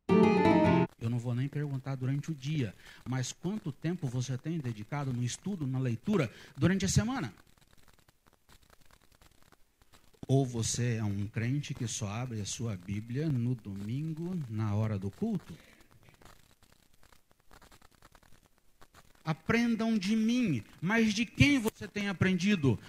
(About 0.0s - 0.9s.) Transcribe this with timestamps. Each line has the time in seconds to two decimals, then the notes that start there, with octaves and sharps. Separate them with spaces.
0.09 D#3 F#3 A3 G4
0.23 G#4
0.37 D4
0.45 E4
0.51 D#4
0.64 C3 F3 G#3 E4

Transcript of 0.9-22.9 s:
Eu não vou nem perguntar durante o dia, mas quanto tempo você tem dedicado no estudo, na leitura, durante a semana? Ou você é um crente que só abre a sua Bíblia no domingo, na hora do culto? Aprendam de mim, mas de quem você tem aprendido?